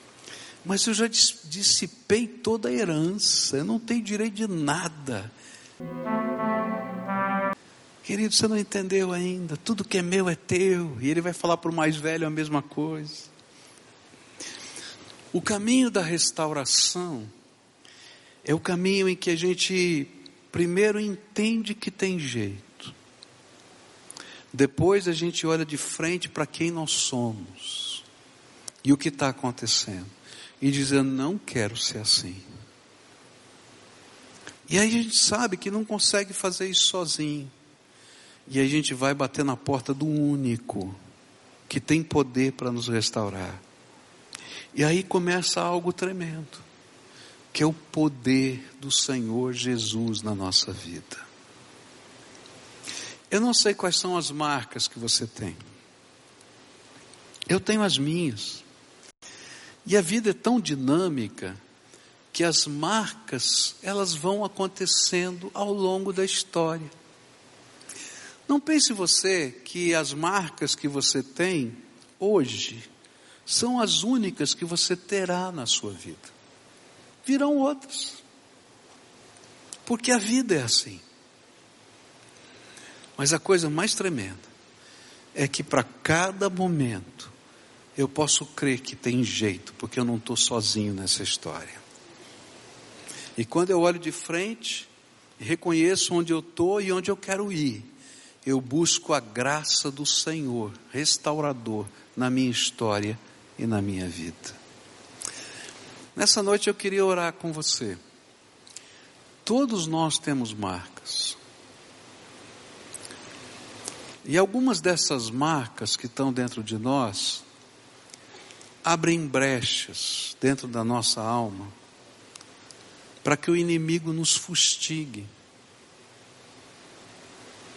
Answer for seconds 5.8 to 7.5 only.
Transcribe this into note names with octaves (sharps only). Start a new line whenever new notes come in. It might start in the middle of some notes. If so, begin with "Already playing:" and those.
Already playing: E3 B3 F#4 C5
A3
B2 F#3 A3 C4 G4
C3 F#3 G3 B3